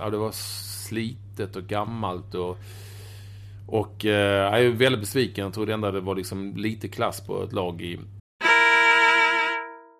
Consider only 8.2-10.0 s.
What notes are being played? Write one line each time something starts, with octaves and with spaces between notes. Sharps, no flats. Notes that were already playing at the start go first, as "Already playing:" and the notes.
E4 A#4